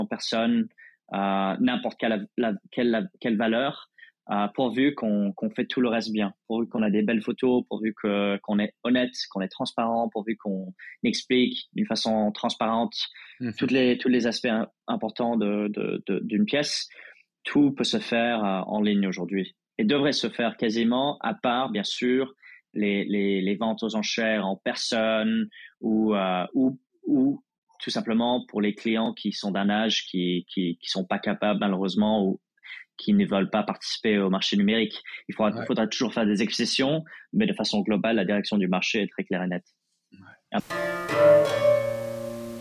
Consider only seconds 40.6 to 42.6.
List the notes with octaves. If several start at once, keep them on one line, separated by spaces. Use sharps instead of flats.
F3 E4
A2 D#3 F3 G3 A3
A#2 B3 C#5 G5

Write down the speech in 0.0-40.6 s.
en personne euh, n'importe quelle, quelle, quelle valeur euh, pourvu qu'on fait tout le reste bien, pourvu qu'on a des belles photos, pourvu qu'on est honnête, qu'on est transparent, pourvu qu'on explique d'une façon transparente mmh. toutes les tous les aspects importants de d'une de, pièce. Tout peut se faire euh, en ligne aujourd'hui et devrait se faire quasiment, à part bien sûr les les, les ventes aux enchères en personne ou euh, ou ou tout simplement pour les clients qui sont d'un âge qui, qui qui sont pas capables malheureusement ou qui ne veulent pas participer au marché numérique. Il faudra, faudra toujours faire des exceptions, mais de façon globale, la direction du marché est très claire et nette, à